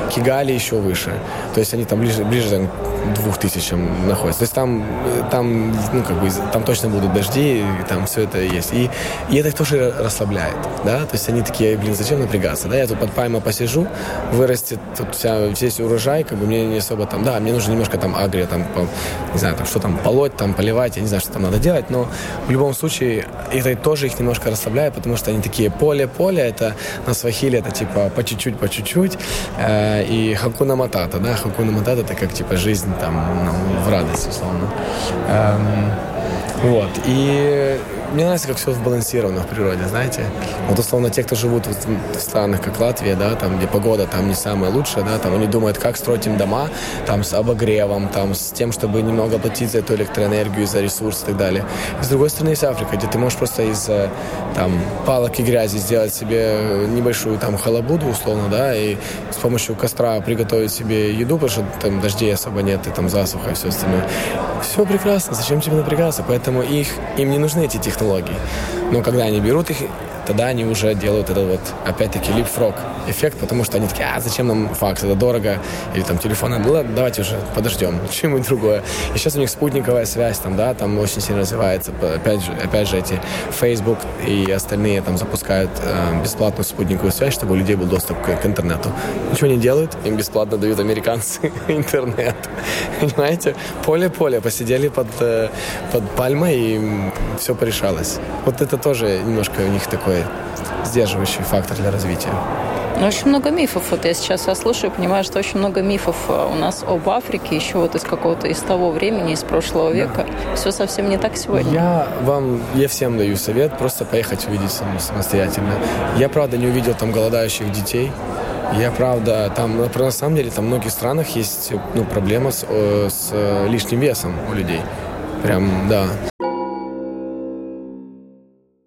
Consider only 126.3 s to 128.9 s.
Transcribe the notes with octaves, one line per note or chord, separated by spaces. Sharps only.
C2 F4 C5 G#5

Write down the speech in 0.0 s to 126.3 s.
Кигали еще выше. То есть они там ближе, ближе там, к 2000 находятся. То есть там, там, ну, как бы, там точно будут дожди, и там все это есть. И, и это их тоже расслабляет, да, то есть они такие, блин, зачем напрягаться, да, я тут под пальмой посижу, вырастет тут вся, весь урожай, как бы мне не особо там, да, мне нужно немножко там агрия, там, по, не знаю, там, что там, полоть, там, поливать, я не знаю, что там надо делать, но в любом случае это тоже их немножко расслабляет, потому что они такие поле-поле, это на свахиле, это типа по чуть-чуть, по чуть-чуть. Э, и хакуна матата, да, хакуна матата это как типа жизнь там ну, в радость, условно. Эм, вот. И мне нравится, как все сбалансировано в природе, знаете. Вот условно те, кто живут в странах, как Латвия, да, там, где погода там не самая лучшая, да, там они думают, как строить им дома, там, с обогревом, там, с тем, чтобы немного платить за эту электроэнергию, за ресурсы и так далее. И с другой стороны есть Африка, где ты можешь просто из э, там, палок и грязи сделать себе небольшую там халабуду, условно, да, и с помощью костра приготовить себе еду, потому что там дождей особо нет, и там засуха и все остальное. Все прекрасно, зачем тебе напрягаться? Поэтому их, им не нужны эти технологии технологий. Но когда они берут их тогда они уже делают этот вот, опять-таки, липфрог эффект, потому что они такие, а зачем нам факс, это дорого, или там телефон, ну давайте уже подождем, чем-нибудь другое. И сейчас у них спутниковая связь там, да, там очень сильно развивается, опять же, опять же эти Facebook и остальные там запускают э, бесплатную спутниковую связь, чтобы у людей был доступ к, к интернету. Ничего не делают, им бесплатно дают американцы интернет. Понимаете? Поле-поле, посидели под, э, под пальмой и все порешалось. Вот это тоже немножко у них такой сдерживающий фактор для развития. Ну, очень много мифов. Вот я сейчас вас слушаю и понимаю, что очень много мифов э, у нас об Африке, еще вот из какого-то, из того времени, из прошлого века. Да. Все совсем не так сегодня. Я вам, я всем даю совет просто поехать увидеть самостоятельно. Я, правда, не увидел там голодающих детей. Я, правда, там, на самом деле, там в многих странах есть ну, проблема с, с э, лишним весом у людей. Прям, да.